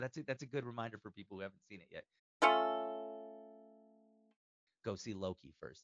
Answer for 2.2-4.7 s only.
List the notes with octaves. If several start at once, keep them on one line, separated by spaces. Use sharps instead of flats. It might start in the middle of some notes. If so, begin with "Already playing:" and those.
A3 C#4 F4 A4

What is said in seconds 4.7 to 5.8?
Go see Loki first.